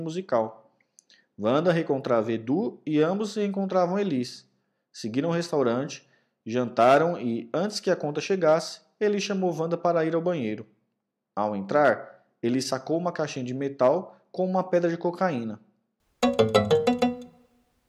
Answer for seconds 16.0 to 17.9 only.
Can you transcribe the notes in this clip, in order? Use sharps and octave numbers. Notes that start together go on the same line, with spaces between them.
B3 C#5
A2
G#2 E5
D#3
B3
B3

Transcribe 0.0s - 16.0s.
musical. Wanda reencontrava Edu e ambos se encontravam Elis. Seguiram o restaurante, jantaram e, antes que a conta chegasse, ele chamou Wanda para ir ao banheiro. Ao entrar, ele sacou uma caixinha de metal com uma pedra de cocaína.